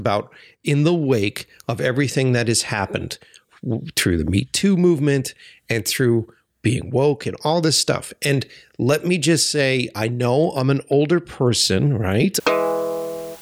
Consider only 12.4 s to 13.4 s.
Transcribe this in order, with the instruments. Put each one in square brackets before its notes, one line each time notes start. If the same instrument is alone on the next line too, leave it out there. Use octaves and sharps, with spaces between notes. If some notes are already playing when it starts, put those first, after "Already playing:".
[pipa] E3 G#3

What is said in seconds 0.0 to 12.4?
about in the wake of everything that has happened through the Me Too movement and through being woke and all this stuff. And let me just say, I know I'm an older person, right?